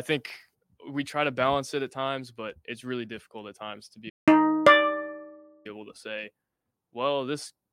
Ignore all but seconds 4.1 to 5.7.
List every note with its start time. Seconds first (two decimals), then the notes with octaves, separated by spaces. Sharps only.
4.28 D#4
4.66 D5